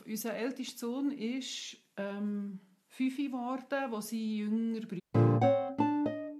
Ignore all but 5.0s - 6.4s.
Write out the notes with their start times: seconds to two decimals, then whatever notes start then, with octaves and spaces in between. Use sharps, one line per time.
5.14 A#2 D3 F3 G3
5.41 C4 C#5 F#5
5.78 D4 A5
6.06 D#5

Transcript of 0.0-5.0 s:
Unser ältester Sohn ist ähm, fünf geworden, wo sein jünger